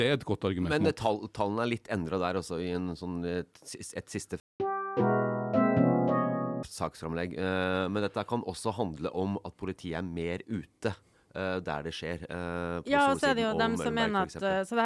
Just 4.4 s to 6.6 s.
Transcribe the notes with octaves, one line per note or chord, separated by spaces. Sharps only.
G4
B2 G#3 E4 F#4 A#4 B4
G#3 A#3 C4 C5 E5
C3 F3 B3 C#4
C#5 D#5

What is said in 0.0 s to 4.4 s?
Det er et godt argument. Men eh, tall, tallene er litt endra der også, i en sånn, et, et siste